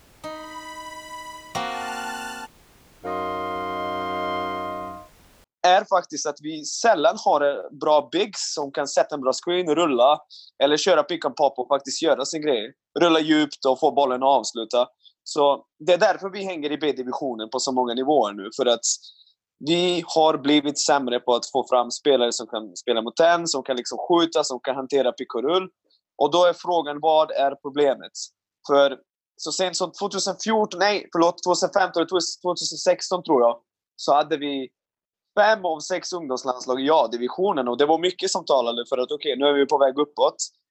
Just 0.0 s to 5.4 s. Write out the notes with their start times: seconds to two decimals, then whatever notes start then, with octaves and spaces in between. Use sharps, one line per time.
0.24 D#4 B5
1.55 A#3 C4 F#4 A5 F6 F#6
3.05 F#2 D#4 D#5 F5 C6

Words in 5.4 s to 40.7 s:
är faktiskt att vi sällan har bra bigs som kan sätta en bra screen, rulla eller köra pick and pop och faktiskt göra sin grej. Rulla djupt och få bollen att avsluta. Så det är därför vi hänger i B-divisionen på så många nivåer nu. För att vi har blivit sämre på att få fram spelare som kan spela mot en, som kan liksom skjuta, som kan hantera pick och rull. Och då är frågan, vad är problemet? För så sent som 2014, nej förlåt, 2015 eller 2016 tror jag, så hade vi fem av sex ungdomslandslag i A-divisionen och det var mycket som talade för att okej, okay, nu är vi på väg uppåt.